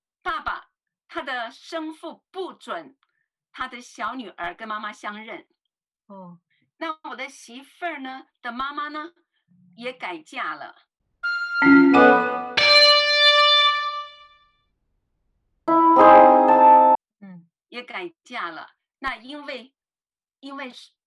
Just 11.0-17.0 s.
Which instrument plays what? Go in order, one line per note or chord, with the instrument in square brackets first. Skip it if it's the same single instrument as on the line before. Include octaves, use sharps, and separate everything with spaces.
[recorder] F6
[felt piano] F3 C7 [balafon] C#4
[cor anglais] B3 [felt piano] A4 C#5 [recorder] D#5 [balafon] F#5 G#5 D6
[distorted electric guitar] D5
[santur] E4
C4 D#4 G#4 C5
A5